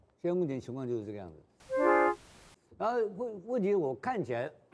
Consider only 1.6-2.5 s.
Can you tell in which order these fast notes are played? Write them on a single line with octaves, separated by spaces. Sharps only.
C5 D4 F4 G#4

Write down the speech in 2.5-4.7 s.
然后问问题，我看起来